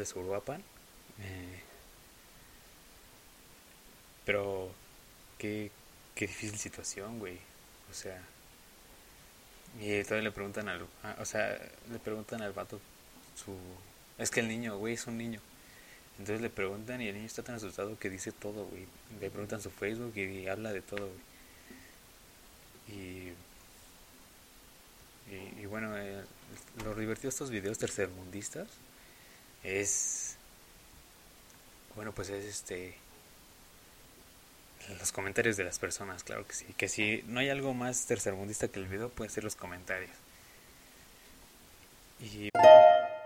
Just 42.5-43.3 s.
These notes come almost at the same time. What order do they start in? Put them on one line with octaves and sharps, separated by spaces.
F5 A5 D#5